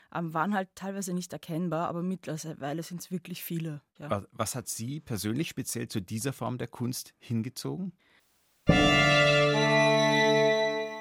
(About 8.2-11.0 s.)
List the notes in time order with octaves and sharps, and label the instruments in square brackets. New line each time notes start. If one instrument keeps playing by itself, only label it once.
[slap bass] D3 [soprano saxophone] D5 [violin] E5 F5
[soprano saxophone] A3 [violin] B6